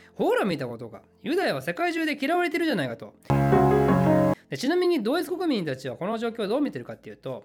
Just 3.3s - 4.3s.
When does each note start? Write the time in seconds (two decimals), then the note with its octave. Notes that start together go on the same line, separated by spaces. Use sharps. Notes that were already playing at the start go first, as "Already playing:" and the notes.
Already playing: C#2 C#3
3.52 C#2 C#3 F#4
3.71 G#4
3.88 F#2 C#3 C#4 C#5
4.06 D#4 D#5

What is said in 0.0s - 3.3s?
ほら見たことかユダヤは世界中で嫌われてるじゃないかと。